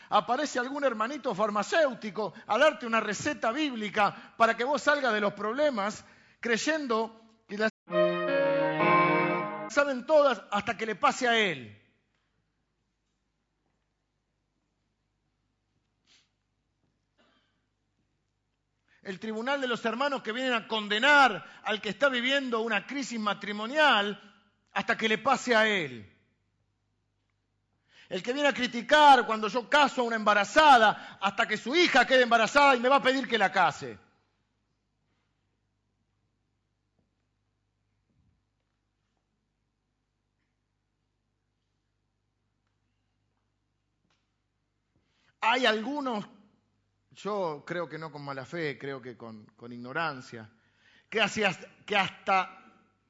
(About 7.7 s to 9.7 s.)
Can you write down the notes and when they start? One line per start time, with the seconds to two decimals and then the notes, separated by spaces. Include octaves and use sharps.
7.89 F3 D#5
8.27 D#3 C#4 D#4
8.79 F3 G#3 C6